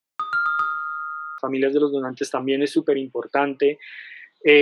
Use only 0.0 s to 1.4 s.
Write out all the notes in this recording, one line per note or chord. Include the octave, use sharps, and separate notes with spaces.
D#6
F6
D#6
D#6